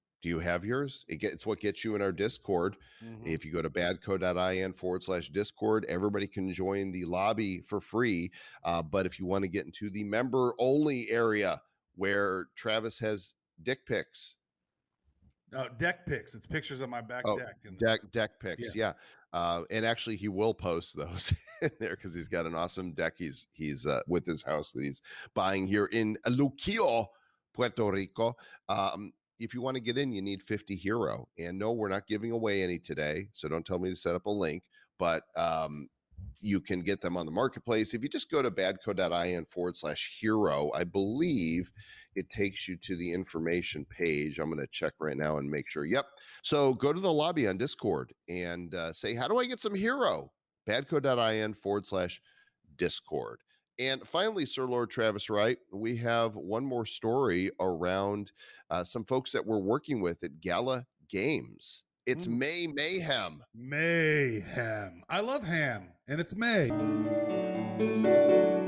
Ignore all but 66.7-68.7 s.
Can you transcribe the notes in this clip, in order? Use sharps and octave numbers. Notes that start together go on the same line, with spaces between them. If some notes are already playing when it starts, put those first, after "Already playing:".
Already playing: A2 D4 D#4
A3
D4
F#3
A2
A3
D4 F#4
F#3 F#4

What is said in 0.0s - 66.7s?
Do you have yours? It gets, it's what gets you in our Discord. If you go to badco.in forward slash Discord, everybody can join the lobby for free. Uh, but if you want to get into the member only area where Travis has dick pics, Uh, deck pics. It's pictures of my back Oh, deck. And deck deck picks yeah, Uh, and actually he will post those in there because he's got an awesome deck he's he's uh, with his house that he's buying here in luquillo puerto rico um, if you want to get in you need 50 hero and no we're not giving away any today so don't tell me to set up a link but um, you can get them on the marketplace if you just go to badco.in forward slash hero i believe it takes you to the information page i'm going to check right now and make sure yep so go to the lobby on Discord and uh, say, How do I get some hero? Badco.in forward slash Discord. And finally, Sir Lord Travis Wright, we have one more story around uh, some folks that we're working with at Gala Games. It's Mm. May Mayhem. mayhem. I love ham, and it's May.